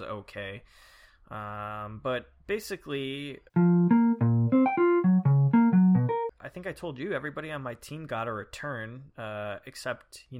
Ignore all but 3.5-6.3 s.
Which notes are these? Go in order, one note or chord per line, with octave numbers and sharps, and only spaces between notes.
F3
A#3
A#2
C4
G5
F4
F#3
C#3
A#3
F#3
B2
A#4